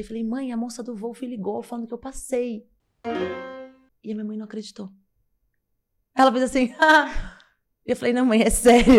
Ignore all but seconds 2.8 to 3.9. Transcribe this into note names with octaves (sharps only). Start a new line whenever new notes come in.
A#3
D#4
F#3
C4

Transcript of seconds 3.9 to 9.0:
E a minha mãe não acreditou. Ela fez assim, ah. E eu falei, não, mãe, é sério.